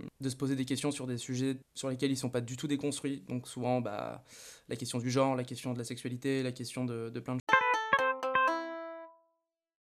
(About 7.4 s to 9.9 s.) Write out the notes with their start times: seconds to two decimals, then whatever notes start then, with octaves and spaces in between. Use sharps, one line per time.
7.49 A4 C5
7.61 B4
7.74 A4
7.93 C#5
7.99 C4 C5
8.23 C4
8.35 C5
8.47 E4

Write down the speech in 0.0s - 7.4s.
de, se poser des questions sur des sujets sur lesquels ils sont pas du tout déconstruits. Donc souvent, bah, la question du genre, la question de la sexualité, la question de, de plein de